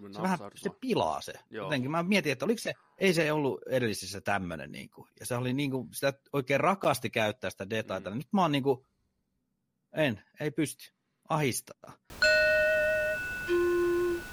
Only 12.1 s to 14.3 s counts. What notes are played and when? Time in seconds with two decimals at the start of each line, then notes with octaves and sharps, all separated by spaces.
12.22 D#5 F#6 E7
13.48 F4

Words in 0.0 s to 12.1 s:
se, vähän, se pilaa se. Joo. Jotenkin mä mietin, että oliko se, ei se ollut edellisissä tämmöinen, niin kuin, ja se oli niin kuin, sitä oikein rakasti käyttää sitä detaita. Mm. Mm. Nyt mä oon niin kuin, en, ei pysty, ahistaa.